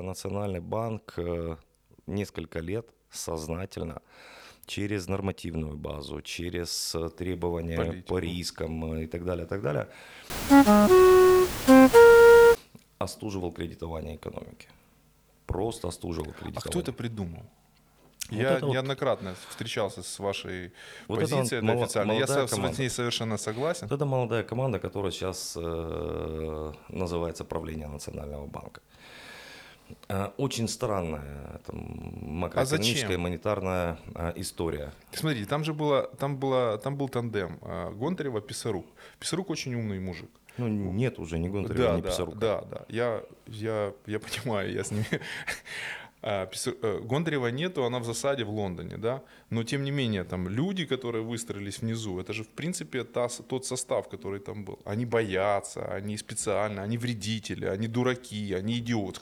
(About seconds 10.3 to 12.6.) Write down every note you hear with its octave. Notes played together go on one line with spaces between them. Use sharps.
C#4
G#3
F#4
C4
A#4